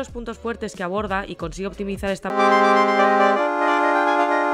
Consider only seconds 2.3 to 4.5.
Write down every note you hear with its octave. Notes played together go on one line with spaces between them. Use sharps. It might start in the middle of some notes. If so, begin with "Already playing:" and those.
Already playing: G#3 C4 G4
D6
C6
D6
C6
C6
D5
D#5
D5
D4 F4 G#4 D5
D#5
D5
D#5
G5
G#5
F5
D#5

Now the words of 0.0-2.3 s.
los puntos fuertes que aborda y consigue optimizar esta